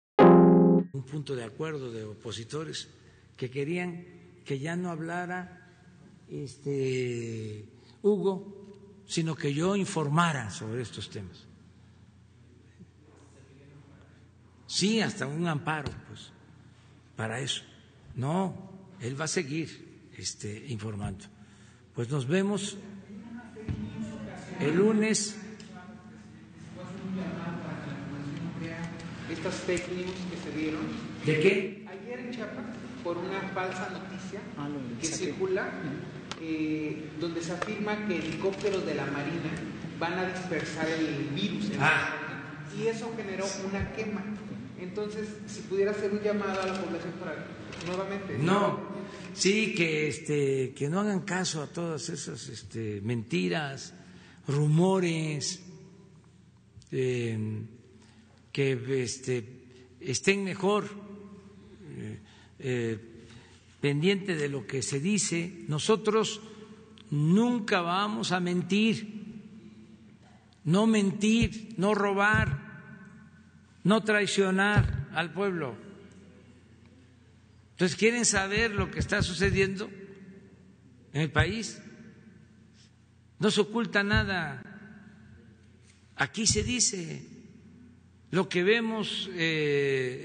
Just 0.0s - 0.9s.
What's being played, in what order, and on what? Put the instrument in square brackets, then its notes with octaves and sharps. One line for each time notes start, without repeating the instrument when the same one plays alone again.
[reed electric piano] F3 G3 C4 G#4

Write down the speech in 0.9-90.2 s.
un punto de acuerdo de opositores que querían que ya no hablara este, Hugo, sino que yo informara sobre estos temas. Sí, hasta un amparo, pues, para eso. No, él va a seguir este, informando. Pues nos vemos el lunes. Estas fake news que se dieron. ¿De qué? Ayer en Chiapas, por una falsa noticia ah, que circula, eh, donde se afirma que helicópteros de la Marina van a dispersar el virus. ah. y eso generó una quema. Entonces, si pudiera hacer un llamado a la población para nuevamente. No, sí, que, este, que no hagan caso a todas esas este, mentiras, rumores, eh, que este, estén mejor eh, eh, pendiente de lo que se dice. Nosotros nunca vamos a mentir, no mentir, no robar no traicionar al pueblo. Entonces, ¿quieren saber lo que está sucediendo en el país? No se oculta nada. Aquí se dice lo que vemos eh,